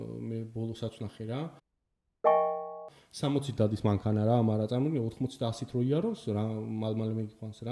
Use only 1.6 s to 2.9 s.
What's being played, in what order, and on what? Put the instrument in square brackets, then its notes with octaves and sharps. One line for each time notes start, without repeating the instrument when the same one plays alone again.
[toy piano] A#4 D#5 E5 G5 G#5 C#6